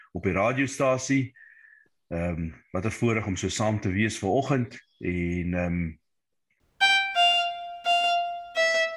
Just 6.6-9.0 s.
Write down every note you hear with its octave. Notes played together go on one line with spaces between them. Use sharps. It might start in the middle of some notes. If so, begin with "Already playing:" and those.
G5
F5
F5
E5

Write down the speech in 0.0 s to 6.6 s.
op die radiostasie. Ehm um, wat 'n voorreg om so saam te wees vanoggend en ehm um,